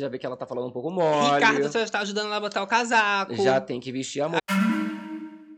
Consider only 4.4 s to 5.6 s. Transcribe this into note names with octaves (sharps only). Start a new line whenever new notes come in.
G3
A3
D#4